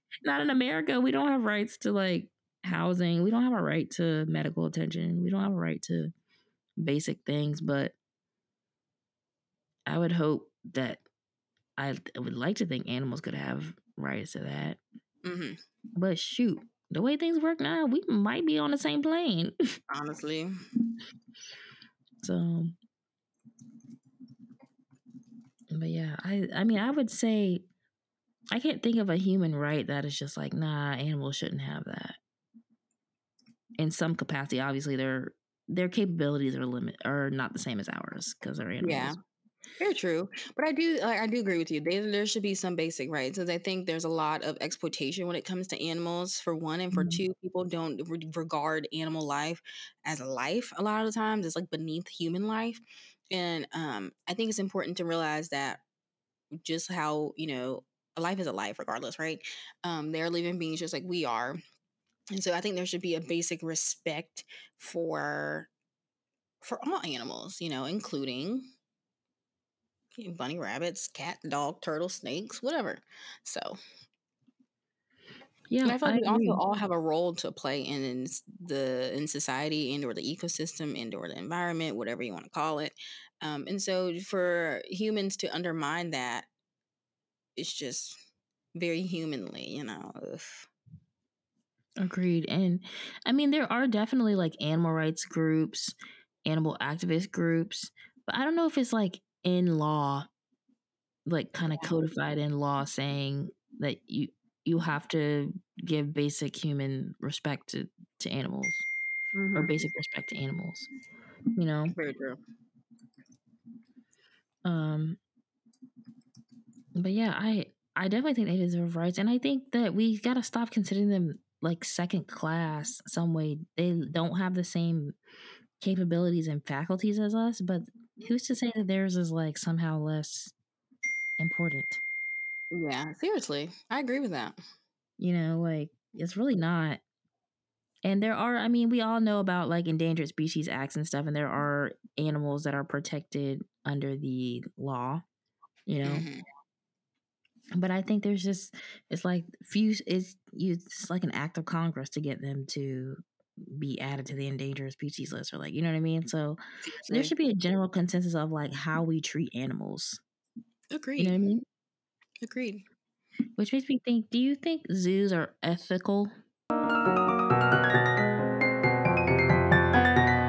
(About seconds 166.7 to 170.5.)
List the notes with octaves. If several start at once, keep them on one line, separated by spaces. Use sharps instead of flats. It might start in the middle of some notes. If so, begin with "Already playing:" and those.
Already playing: A#3 D4 D#4 E6
A#3
F6
E6
F#3 E6
D#6
A#3 D6
D#6
B2 E6
F6
B2 F#6
G#6
A#6
B2 A6
A#6
G#3 B6
C4
C4 C7
B2 C7
F2 D7
D#7
C3 C#7
C7
F2 B6
F2 A6
B3 G#6
A6
B2 A#6
B6